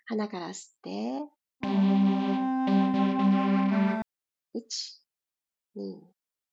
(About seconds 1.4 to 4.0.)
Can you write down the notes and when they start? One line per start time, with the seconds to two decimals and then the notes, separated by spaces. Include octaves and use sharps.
1.63 G3 C4
1.72 A3
1.82 C4
2.67 G3
2.94 G3
3.19 G3
3.71 A3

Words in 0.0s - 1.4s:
鼻から吸って、